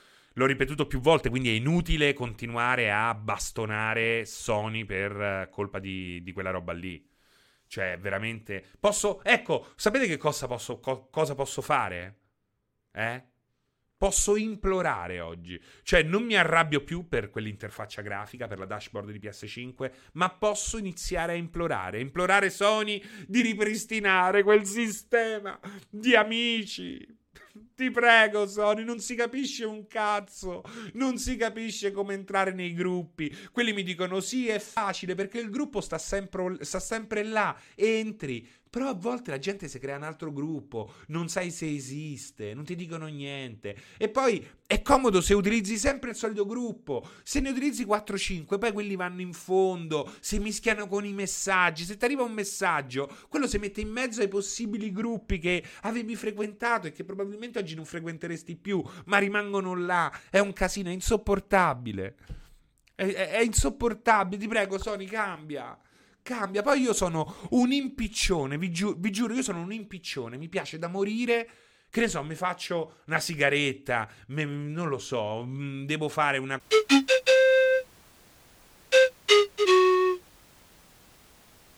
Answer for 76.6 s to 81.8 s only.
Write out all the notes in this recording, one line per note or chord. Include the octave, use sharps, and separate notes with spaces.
A4
C#4
C5
C5
C5
G#4
G#4
F#4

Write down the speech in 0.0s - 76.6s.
L'ho ripetuto più volte, quindi è inutile continuare a bastonare Sony per eh, colpa di, di quella roba lì. Cioè, veramente. Posso. Ecco, sapete che cosa posso, co- cosa posso fare? Eh? Posso implorare oggi. Cioè, non mi arrabbio più per quell'interfaccia grafica, per la dashboard di PS5, ma posso iniziare a implorare. Implorare Sony di ripristinare quel sistema di amici ti prego, Sony, non si capisce un cazzo. Non si capisce come entrare nei gruppi. Quelli mi dicono: sì, è facile perché il gruppo sta sempre, sta sempre là. Entri, però a volte la gente si crea un altro gruppo, non sai se esiste, non ti dicono niente. E poi è comodo se utilizzi sempre il solito gruppo. Se ne utilizzi 4-5, poi quelli vanno in fondo, si mischiano con i messaggi. Se ti arriva un messaggio, quello si mette in mezzo ai possibili gruppi che avevi frequentato e che probabilmente oggi non frequenteresti più, ma rimangono là. È un casino, è insopportabile. È, è, è insopportabile, ti prego, Sony, cambia cambia. Poi io sono un impiccione, vi, giu- vi giuro, io sono un impiccione, mi piace da morire. Che ne so, mi faccio una sigaretta, me, non lo so, mm, devo fare una